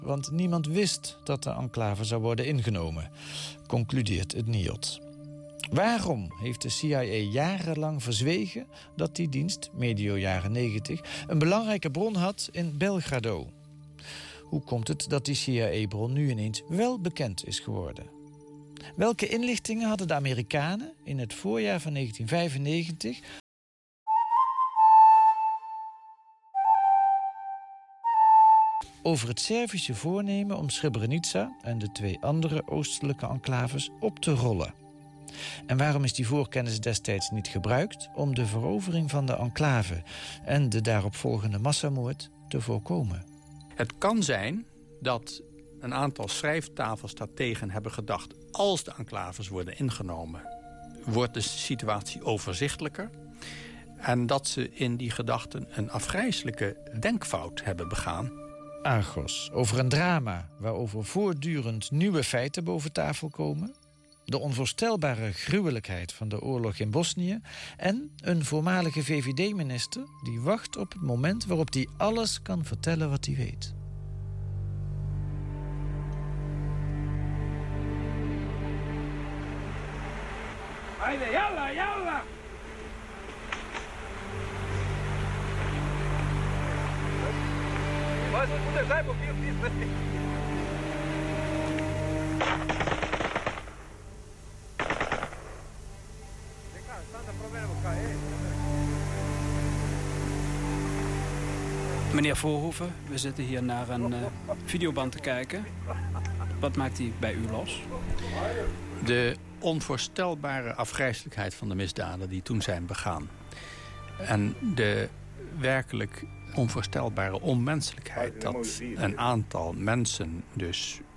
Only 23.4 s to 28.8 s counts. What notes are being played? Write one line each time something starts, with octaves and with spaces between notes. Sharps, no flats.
A5
A#5
A#5
C6
C6
A5
G5
A5
G5
A#5
A5